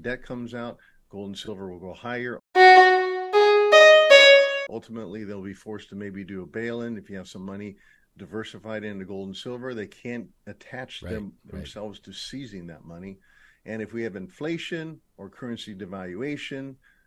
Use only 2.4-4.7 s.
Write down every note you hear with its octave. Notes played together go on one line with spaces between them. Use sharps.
F#4
G#4
D#5
C#5